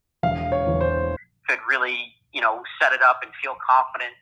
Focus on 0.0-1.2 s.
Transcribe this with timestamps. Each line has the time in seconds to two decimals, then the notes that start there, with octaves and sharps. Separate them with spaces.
0.23 E1 F5
0.52 C#5
0.66 E2 E3
0.81 C5